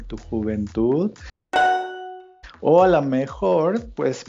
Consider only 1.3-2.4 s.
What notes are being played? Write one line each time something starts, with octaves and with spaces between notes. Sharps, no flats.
F#4 F#5